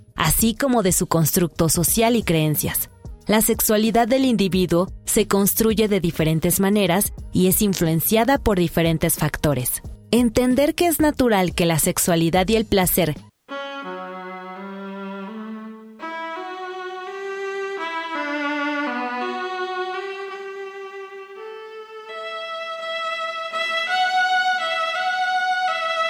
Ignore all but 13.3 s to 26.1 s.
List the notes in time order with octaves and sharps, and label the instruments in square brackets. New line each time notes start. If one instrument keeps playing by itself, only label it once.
[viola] C#4
F#3
G3
A3
E4
F#4
G4
E4
D4
B3
F#4
G4
G4
A4
E5
E5
E5
F#5
E5
F#5
E5